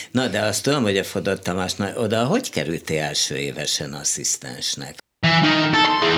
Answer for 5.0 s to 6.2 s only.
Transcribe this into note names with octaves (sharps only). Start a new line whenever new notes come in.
E3
D#3 D#4
A4
C6
E3 G#4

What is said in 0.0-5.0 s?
Na, de azt tudom, hogy a Fodor Tamás, oda hogy kerültél első évesen asszisztensnek?